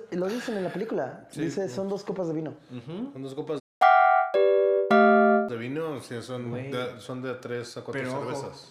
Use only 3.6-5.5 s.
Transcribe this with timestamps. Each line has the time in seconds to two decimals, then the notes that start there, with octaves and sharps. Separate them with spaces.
3.81 E5 F#5 G5 D6 F6 B6
4.34 G4 B4 D5
4.90 A3 G4 D#5 F5 D6 F6